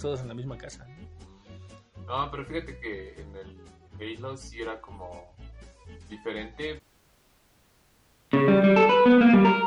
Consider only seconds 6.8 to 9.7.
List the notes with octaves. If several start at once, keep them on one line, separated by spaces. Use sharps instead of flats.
C#3
G3
G3
A4
B4
B3
A#3
G3
A#4